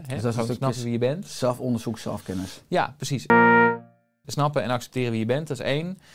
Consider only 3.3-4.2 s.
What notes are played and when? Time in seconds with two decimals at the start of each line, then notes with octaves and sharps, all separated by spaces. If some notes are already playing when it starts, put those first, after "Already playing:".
Already playing: A#2 F3 A#3 A#4